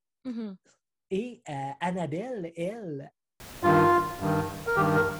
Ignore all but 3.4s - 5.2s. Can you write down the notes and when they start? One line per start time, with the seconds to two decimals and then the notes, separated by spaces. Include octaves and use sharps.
3.63 G2 D#3 F4
4.20 G2 D#3
4.67 A#4
4.76 G2 D#3 G4
4.95 A#4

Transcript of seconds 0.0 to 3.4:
Mm-hmm. Et euh, Annabelle, elle,